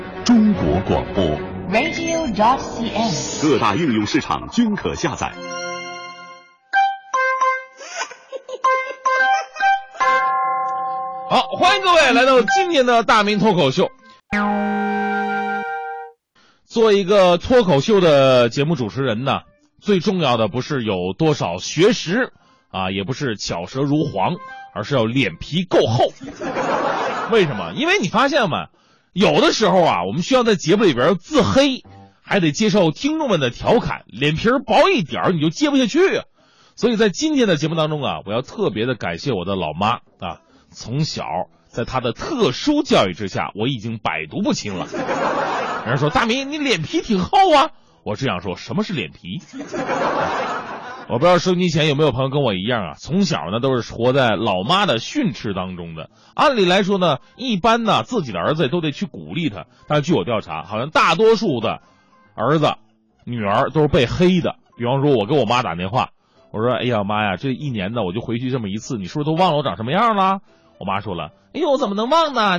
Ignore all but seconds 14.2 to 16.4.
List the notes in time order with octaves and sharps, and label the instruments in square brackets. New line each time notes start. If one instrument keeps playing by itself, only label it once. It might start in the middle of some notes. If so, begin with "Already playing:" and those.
[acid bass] G#3 [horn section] A#4 G5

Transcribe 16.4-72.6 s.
做一个脱口秀的节目主持人呢，最重要的不是有多少学识啊，也不是巧舌如簧，而是要脸皮够厚。为什么？因为你发现没，有的时候啊，我们需要在节目里边自黑，还得接受听众们的调侃，脸皮薄一点你就接不下去。所以在今天的节目当中啊，我要特别的感谢我的老妈啊，从小在她的特殊教育之下，我已经百毒不侵了。有人说大明你脸皮挺厚啊，我只想说什么是脸皮？我不知道收音机前有没有朋友跟我一样啊，从小呢都是活在老妈的训斥当中的。按理来说呢，一般呢自己的儿子都得去鼓励他，但是据我调查，好像大多数的儿子、女儿都是被黑的。比方说，我给我妈打电话，我说：“哎呀妈呀，这一年呢我就回去这么一次，你是不是都忘了我长什么样了？”我妈说了：“哎呦，我怎么能忘呢？